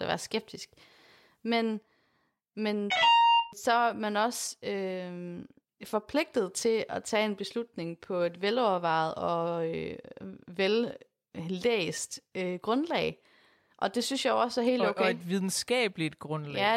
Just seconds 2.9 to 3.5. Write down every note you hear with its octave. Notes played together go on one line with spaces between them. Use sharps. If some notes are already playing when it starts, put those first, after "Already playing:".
F#5
E5
A#5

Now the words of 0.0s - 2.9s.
at være skeptisk. Men, men